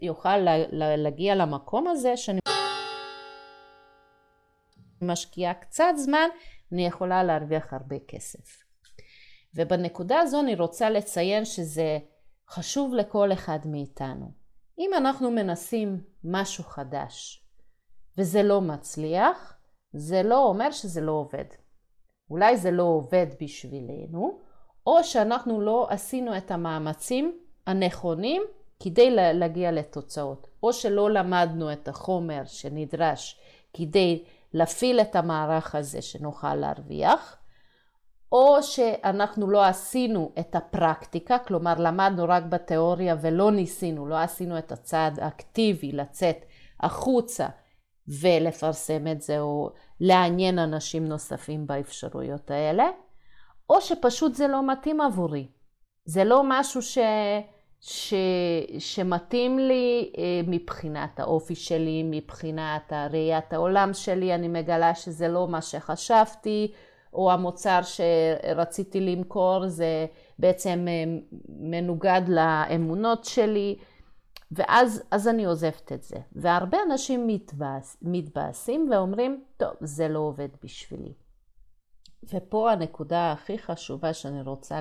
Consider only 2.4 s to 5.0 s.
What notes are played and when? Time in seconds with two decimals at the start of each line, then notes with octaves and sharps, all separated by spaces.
2.46 C#4 G4 A4 C#5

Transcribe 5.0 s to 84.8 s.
משקיעה קצת זמן, אני יכולה להרוויח הרבה כסף. ובנקודה הזו אני רוצה לציין שזה חשוב לכל אחד מאיתנו. אם אנחנו מנסים משהו חדש וזה לא מצליח, זה לא אומר שזה לא עובד. אולי זה לא עובד בשבילנו, או שאנחנו לא עשינו את המאמצים הנכונים כדי להגיע לתוצאות, או שלא למדנו את החומר שנדרש כדי להפעיל את המערך הזה שנוכל להרוויח, או שאנחנו לא עשינו את הפרקטיקה, כלומר למדנו רק בתיאוריה ולא ניסינו, לא עשינו את הצעד האקטיבי לצאת החוצה ולפרסם את זה או לעניין אנשים נוספים באפשרויות האלה. או שפשוט זה לא מתאים עבורי. זה לא משהו ש... ש... שמתאים לי אה, מבחינת האופי שלי, מבחינת ראיית העולם שלי, אני מגלה שזה לא מה שחשבתי, או המוצר שרציתי למכור זה בעצם אה, מנוגד לאמונות שלי, ואז אז אני עוזבת את זה. והרבה אנשים מתבאס, מתבאסים ואומרים, טוב, זה לא עובד בשבילי. ופה הנקודה הכי חשובה שאני רוצה